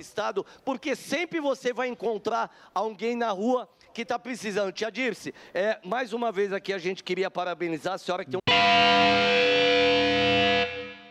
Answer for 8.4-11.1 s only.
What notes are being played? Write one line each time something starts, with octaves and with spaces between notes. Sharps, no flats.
B4 F5